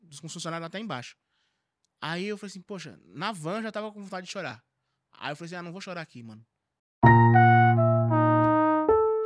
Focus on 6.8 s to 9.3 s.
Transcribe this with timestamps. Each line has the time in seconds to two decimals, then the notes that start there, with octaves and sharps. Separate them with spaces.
7.03 A#2 A#5 A#6
7.35 F#5
7.78 E5
8.10 D#4
8.88 A4